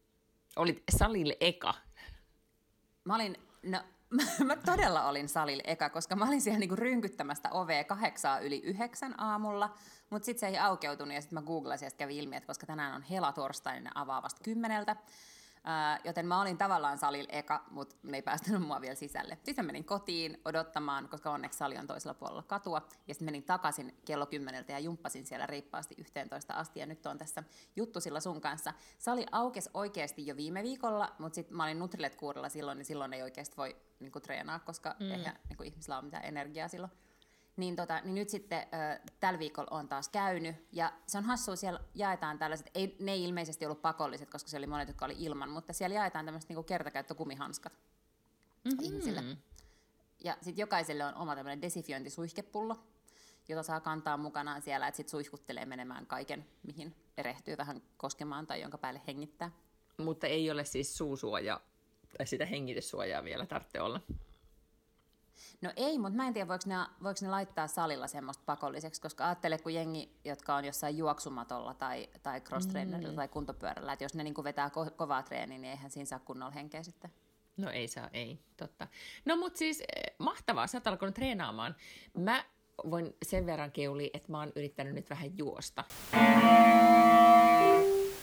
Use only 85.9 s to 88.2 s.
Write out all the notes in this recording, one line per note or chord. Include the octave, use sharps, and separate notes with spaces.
D3 A3 A#3 C#4
E3 F5
G4